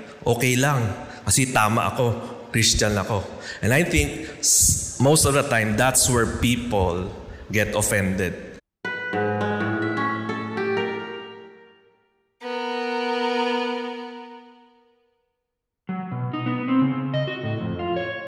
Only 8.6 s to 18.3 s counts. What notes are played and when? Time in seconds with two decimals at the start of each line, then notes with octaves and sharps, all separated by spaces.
8.85 B4
9.13 G#2
9.41 G#3
9.60 A2
9.82 E5
9.97 C#4
10.29 A4
10.57 G4
10.77 A#4
12.42 B3 A#4
15.89 F#3
16.12 B2
16.33 D#4
16.46 B3
16.68 C4
16.81 C#3
17.14 D#5
17.27 F#4
17.43 A2
17.61 F2
17.79 F4
17.96 C#5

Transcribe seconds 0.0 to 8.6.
okay lang. Kasi tama ako, Christian ako. And I think most of the time, that's where people get offended.